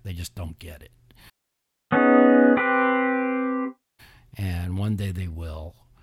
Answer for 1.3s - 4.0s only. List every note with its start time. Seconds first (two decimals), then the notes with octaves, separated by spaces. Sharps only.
1.92 B3 C#4 D#4 G#4
2.57 C4 G4 B4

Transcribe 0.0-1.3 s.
They just don't get it.